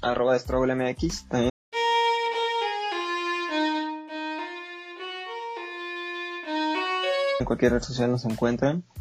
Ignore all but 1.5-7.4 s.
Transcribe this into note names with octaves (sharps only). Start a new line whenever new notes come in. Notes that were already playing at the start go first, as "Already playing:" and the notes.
A#4
A#4
G#4
F4
D#4
D#4
F4
F#4
A#4
F4
D#4
F#4
C#5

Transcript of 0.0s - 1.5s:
arroba MX, también